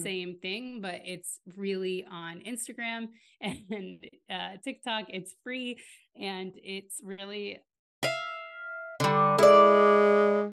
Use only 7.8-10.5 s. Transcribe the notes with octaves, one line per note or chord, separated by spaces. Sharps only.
E5 F5
D3 G3
G#3 E4 D5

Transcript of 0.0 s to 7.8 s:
same thing but it's really on instagram and uh, tiktok it's free and it's really